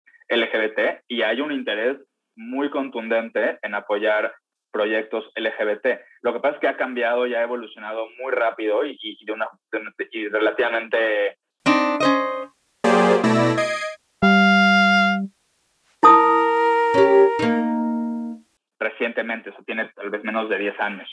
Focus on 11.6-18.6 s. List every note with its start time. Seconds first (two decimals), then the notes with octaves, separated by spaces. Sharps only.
11.66 C4 D4 D#4
12.00 C#4 C5 D#5
12.84 F#3 A#3 G4 G#4 C5 D5
13.23 B2 A3 E4 D5 E6 A#6
13.57 D#5 G#6 C7 D7
14.23 G3 F5
16.03 E4 A#4 A5 D#6
16.94 C#4 G4
17.39 A#3 D#4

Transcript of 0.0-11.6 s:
LGBT y hay un interés muy contundente en apoyar proyectos LGBT. Lo que pasa es que ha cambiado y ha evolucionado muy rápido y, de una, y relativamente